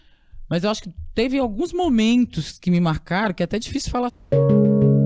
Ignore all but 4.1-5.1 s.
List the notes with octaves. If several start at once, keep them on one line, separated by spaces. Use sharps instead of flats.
C#3 A#4 C#5
G#3
G#3
C#3